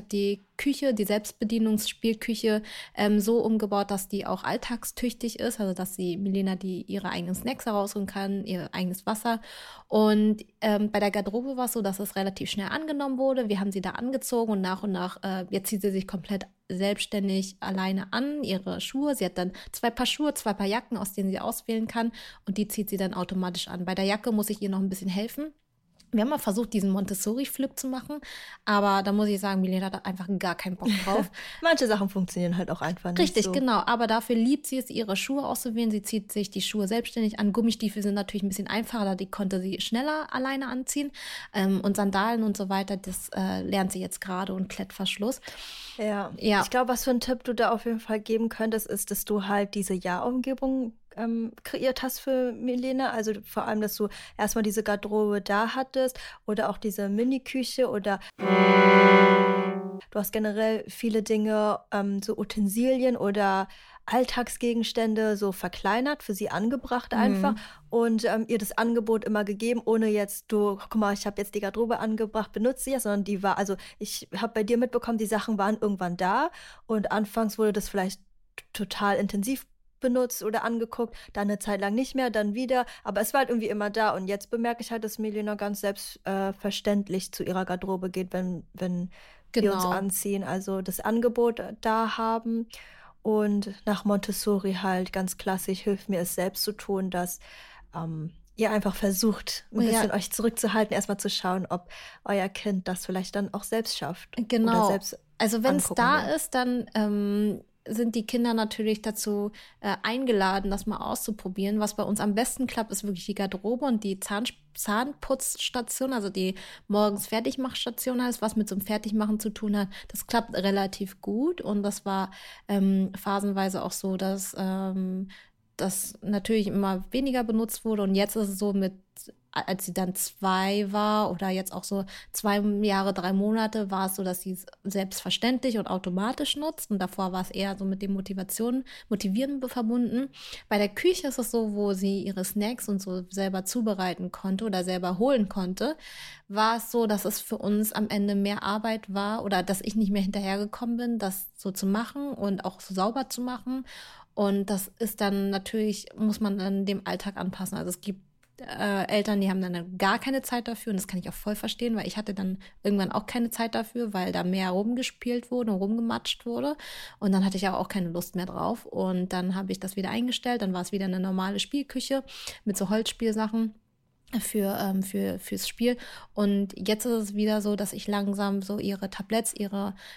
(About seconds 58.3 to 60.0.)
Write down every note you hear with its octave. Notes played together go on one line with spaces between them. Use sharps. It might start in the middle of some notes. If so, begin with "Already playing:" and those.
F#3 G3 B4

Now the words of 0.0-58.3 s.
habe die Küche, die Selbstbedienungsspielküche ähm, so umgebaut, dass die auch alltagstüchtig ist, also dass sie Milena die ihre eigenen Snacks herausholen kann, ihr eigenes Wasser. Und ähm, bei der Garderobe war es so, dass es relativ schnell angenommen wurde. Wir haben sie da angezogen und nach und nach, äh, jetzt zieht sie sich komplett selbstständig alleine an, ihre Schuhe. Sie hat dann zwei Paar Schuhe, zwei Paar Jacken, aus denen sie auswählen kann und die zieht sie dann automatisch an. Bei der Jacke muss ich ihr noch ein bisschen helfen. Wir haben mal versucht, diesen Montessori-Flip zu machen, aber da muss ich sagen, Milena hat einfach gar keinen Bock drauf. Manche Sachen funktionieren halt auch einfach nicht. Richtig, so. genau. Aber dafür liebt sie es, ihre Schuhe auszuwählen. Sie zieht sich die Schuhe selbstständig an. Gummistiefel sind natürlich ein bisschen einfacher, da die konnte sie schneller alleine anziehen. Ähm, und Sandalen und so weiter, das äh, lernt sie jetzt gerade und Klettverschluss. Ja. ja. Ich glaube, was für einen Tipp du da auf jeden Fall geben könntest, ist, dass du halt diese Ja-Umgebung ähm, kreiert hast für Milena. Also vor allem, dass du erstmal diese Garderobe da hattest oder auch diese Mini-Küche oder